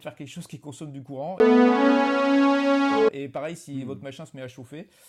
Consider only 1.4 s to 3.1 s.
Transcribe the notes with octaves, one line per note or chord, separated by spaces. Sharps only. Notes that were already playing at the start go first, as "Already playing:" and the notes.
Already playing: A3 B3 E4 A4 D#5
C#4
A2 G#3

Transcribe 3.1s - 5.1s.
Et pareil si hmm. votre machin se met à chauffer.